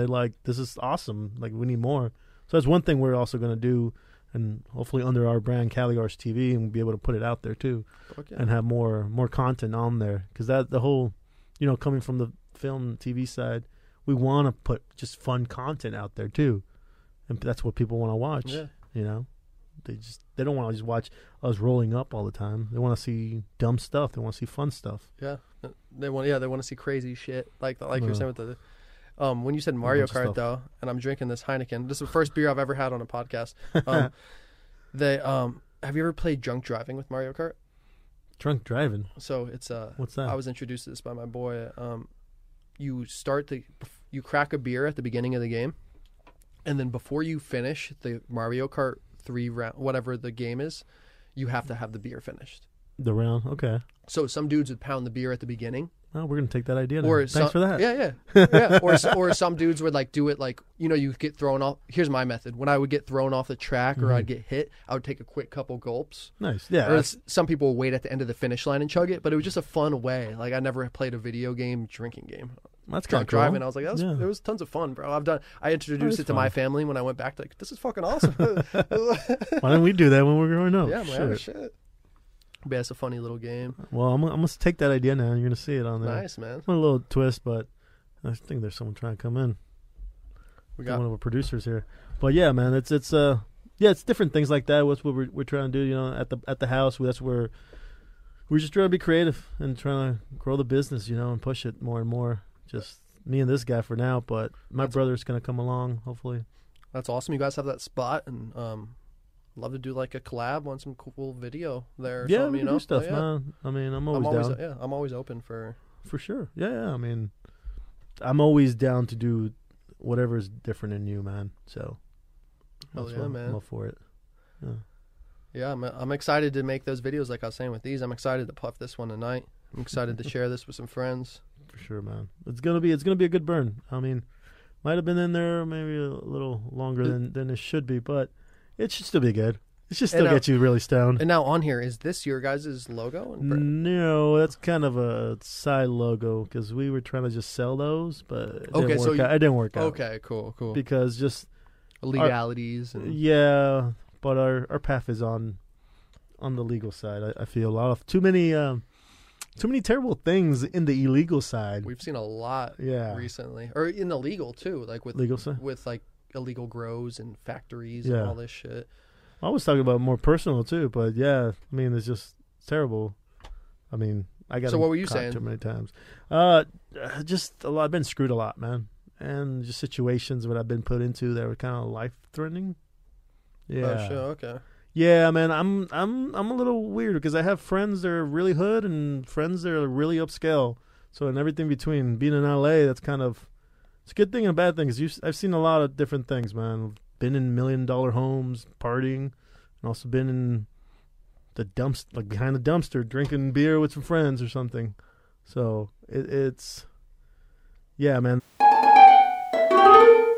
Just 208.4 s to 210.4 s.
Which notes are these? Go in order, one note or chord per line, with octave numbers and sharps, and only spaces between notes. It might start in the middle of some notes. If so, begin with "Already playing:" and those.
G#5
A5
G#5
G5
F#5
E5
F#4
G4
G#4
A4
A#4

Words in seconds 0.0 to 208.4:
They're like, "This is awesome! Like, we need more." So that's one thing we're also going to do, and hopefully under our brand Caligars TV, and we'll be able to put it out there too, and have more more content on there. Because that the whole, you know, coming from the film TV side, we want to put just fun content out there too, and that's what people want to watch. yeah. You know, they just they don't want to just watch us rolling up all the time. They want to see dumb stuff. They want to see fun stuff. Yeah, they want. Yeah, they want to see crazy shit like like you're saying with the. Um, when you said Mario Kart though, and I'm drinking this Heineken. This is the first beer I've ever had on a podcast. Um, they um, have you ever played drunk driving with Mario Kart? Drunk driving. So it's uh, What's that? I was introduced to this by my boy. Um, you start the you crack a beer at the beginning of the game, and then before you finish the Mario Kart three round, whatever the game is, you have to have the beer finished. The round. Okay. So some dudes would pound the beer at the beginning, Well, we're gonna take that idea. Now. or Thanks some, for that. Yeah, yeah, yeah. Or or some dudes would like do it like you know you get thrown off. Here's my method: when I would get thrown off the track or Mhm. I'd get hit, I would take a quick couple gulps. Nice. Yeah. Or some people would wait at the end of the finish line and chug it, but it was just a fun way. Like I never played a video game drinking game. That's kind of cool. driving, I was like, that was, Yeah. it was tons of fun, bro. I've done. I introduced it to my family when I went back. Like, this is fucking awesome. Why didn't we do that when we were growing up? yeah, man, Shit. shit. But yeah, it's a funny little game. Well, I'm, I'm gonna take that idea now. You're gonna see it on there. Nice, man. A little twist, but I think there's someone trying to come in. We got one of our producers here. But yeah, man, it's it's uh yeah, it's different things like that. What's what we're we're trying to do, you know, at the at the house. That's where we're just trying to be creative and trying to grow the business, you know, and push it more and more. Just me and this guy for now, but my That's- brother's gonna come along, hopefully. That's awesome. You guys have that spot, and um, love to do like a collab on some cool video there. Yeah, we you know? do stuff, Oh, yeah. man. I mean, I'm always, I'm always down yeah, I'm always open for. for sure. Yeah, yeah. I mean, I'm always down to do whatever's different in you, man. So, Hell that's yeah, man. I'm all for it. Yeah. Yeah, I'm I'm excited to make those videos. Like I was saying with these, I'm excited to puff this one tonight. I'm excited to share this with some friends. for sure, man. It's gonna be it's gonna be a good burn. I mean, might have been in there maybe a little longer than than it should be, but it should still be good. It should still uh, get you really stoned. And now on here is this your guys' logo? No, that's kind of a side logo because we were trying to just sell those, but it Okay, didn't so work you- out. it didn't work out Okay, cool, cool. because just Legalities and yeah, but our our path is on on the legal side. I, I feel a lot of too many um, too many terrible things in the illegal side. we've seen a lot yeah, recently, or in the legal too, like with legal side. with like illegal grows and factories Yeah. and all this shit. I was talking about more personal too, but yeah, I mean it's just terrible. I mean, I got So what were you saying? too many times. Uh, uh, just a lot. I've been screwed a lot, man, and just situations that I've been put into that were kind of life threatening. Yeah, Oh, shit, okay. Yeah, man. I'm I'm I'm a little weird because I have friends that are really hood and friends that are really upscale. So and everything between being in LA, that's kind of it's a good thing and a bad thing. Cause you, I've seen a lot of different things, man. Been in million dollar homes, partying, and also been in the dumps, like behind the dumpster, drinking beer with some friends or something. So it, it's yeah, man.